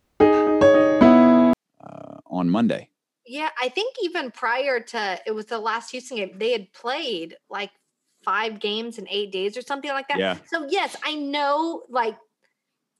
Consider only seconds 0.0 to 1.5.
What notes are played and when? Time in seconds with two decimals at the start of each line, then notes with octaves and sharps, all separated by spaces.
0.20 D#4 G#4
0.47 D#4
0.61 C#5
0.74 D#4
1.01 B3 E4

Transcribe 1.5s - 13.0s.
uh, on Monday. Yeah, I think even prior to it was the last Houston game, they had played like five games in eight days or something like that. Yeah. So yes, I know like